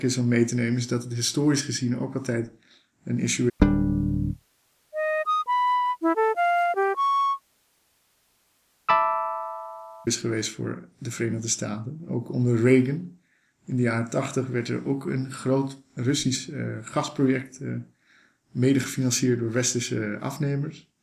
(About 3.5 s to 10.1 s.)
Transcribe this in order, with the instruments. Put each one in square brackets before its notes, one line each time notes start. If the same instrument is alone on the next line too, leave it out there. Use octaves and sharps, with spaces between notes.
[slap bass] D1 G3 D4
[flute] D#5
D#6
B5
E4
A4
F5
G4
C#6
[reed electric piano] E5 A5 B5 D6 E6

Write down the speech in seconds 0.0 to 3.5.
is om mee te nemen, is dat het historisch gezien ook altijd een issue